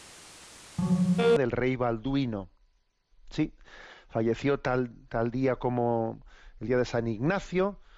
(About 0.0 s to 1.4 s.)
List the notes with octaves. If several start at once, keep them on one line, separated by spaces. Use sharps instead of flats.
F3 F#3
A#3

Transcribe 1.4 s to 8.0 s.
del rey Balduino. Sí, falleció tal, tal día como el día de San Ignacio,